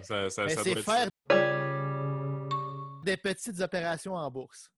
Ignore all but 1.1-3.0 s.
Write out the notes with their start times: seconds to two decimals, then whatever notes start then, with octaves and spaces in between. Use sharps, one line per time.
1.30 C#3 G3 F4 G#4 C#5 D5
2.51 C#6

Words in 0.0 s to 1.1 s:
ça, ça, Mais ça c'est doit être faire ça.